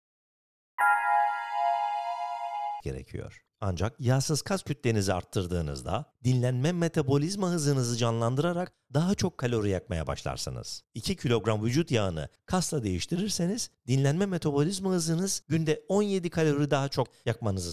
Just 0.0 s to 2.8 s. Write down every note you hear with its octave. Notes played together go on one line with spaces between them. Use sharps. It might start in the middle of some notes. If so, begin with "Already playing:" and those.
F5 G#5 A#5 B5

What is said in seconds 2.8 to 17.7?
gerekiyor. Ancak yağsız kas kütlenizi arttırdığınızda dinlenme metabolizma hızınızı canlandırarak daha çok kalori yakmaya başlarsınız. 2 kilogram vücut yağını kasla değiştirirseniz dinlenme metabolizma hızınız günde 17 kalori daha çok yakmanızı